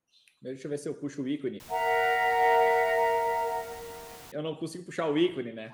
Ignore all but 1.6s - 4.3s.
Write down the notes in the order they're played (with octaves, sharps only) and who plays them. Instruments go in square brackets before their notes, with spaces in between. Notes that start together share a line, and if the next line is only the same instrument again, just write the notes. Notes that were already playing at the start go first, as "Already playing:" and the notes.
[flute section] A#4 E5 F#5 A#5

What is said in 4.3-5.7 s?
Eu não consigo puxar o ícone, né?